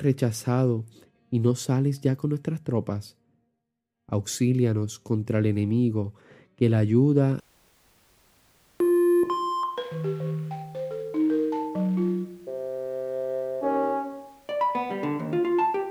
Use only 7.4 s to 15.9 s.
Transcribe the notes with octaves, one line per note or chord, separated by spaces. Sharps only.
F4
C6
B4
D#3
G4
D#3
G5
C5
A4
D#4
A#4
A5
F#3
F4
C3
D#2 C#4
D5
B5
B3
G3
D3
D#2
F4
F4
A5
G4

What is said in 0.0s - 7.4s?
rechazado y no sales ya con nuestras tropas. Auxílianos contra el enemigo, que la ayuda